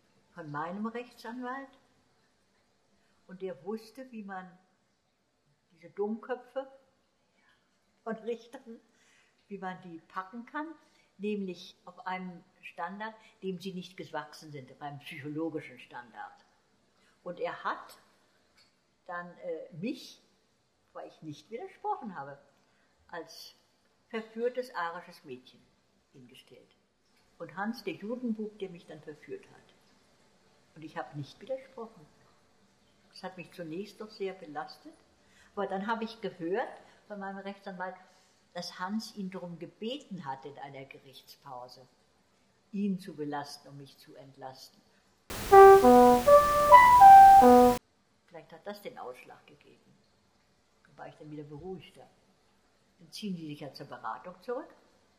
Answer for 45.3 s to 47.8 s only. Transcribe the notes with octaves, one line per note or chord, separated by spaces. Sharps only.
G4
B3
D5
B5
G5
B3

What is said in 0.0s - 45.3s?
von meinem Rechtsanwalt und der wusste, wie man diese Dummköpfe von Richtern, wie man die packen kann, nämlich auf einem Standard, dem sie nicht gewachsen sind, auf einem psychologischen Standard. Und er hat dann äh, mich, weil ich nicht widersprochen habe, als verführtes arisches Mädchen hingestellt. Und Hans, der Judenbub, der mich dann verführt hat. Und ich habe nicht widersprochen. Das hat mich zunächst doch sehr belastet. Aber dann habe ich gehört von meinem Rechtsanwalt, dass Hans ihn darum gebeten hat in einer Gerichtspause, ihn zu belasten, um mich zu entlasten.